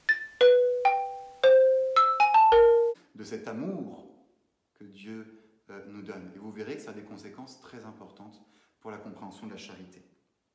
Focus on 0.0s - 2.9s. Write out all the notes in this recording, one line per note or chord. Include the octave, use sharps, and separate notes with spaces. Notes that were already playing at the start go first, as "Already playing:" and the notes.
A6
B4
G5
C5
E6
G#5
A5
A#4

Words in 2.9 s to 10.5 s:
de cet amour Dieu euh, nous donne. Et vous verrez que ça a des conséquences très importantes pour la compréhension de la charité.